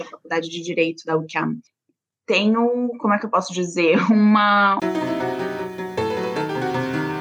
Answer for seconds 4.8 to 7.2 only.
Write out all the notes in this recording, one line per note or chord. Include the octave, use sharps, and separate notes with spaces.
F#3 E4
D#4
C3
E4
C3 F#4
F#3 G4
F#3
F#3
A2 A4
B4
F#3
B4
D#3 A4
G4
C3
F#4
C3
D#3